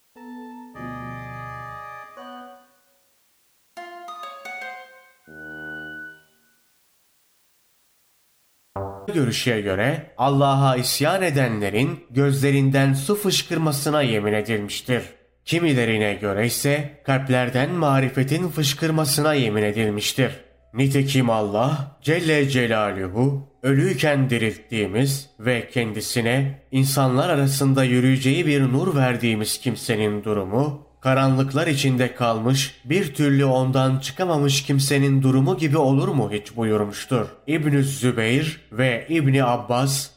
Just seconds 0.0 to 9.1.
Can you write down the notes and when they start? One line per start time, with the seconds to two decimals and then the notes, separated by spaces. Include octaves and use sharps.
0.16 B3 A4 A5 A#5
0.75 D2 B2 F3 G#4 D5 D#5
2.17 B3 C#5 F#5 F#6 G6
3.77 F4
4.08 D#6
4.23 C#5
4.45 F#5
4.61 C5
5.27 D#2 F#6
8.76 G2